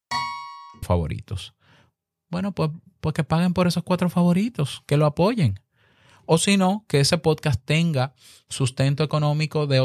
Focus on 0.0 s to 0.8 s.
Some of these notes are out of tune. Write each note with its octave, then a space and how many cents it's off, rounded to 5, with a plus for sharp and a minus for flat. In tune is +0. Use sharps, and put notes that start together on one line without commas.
A#5 +45 C#6 +0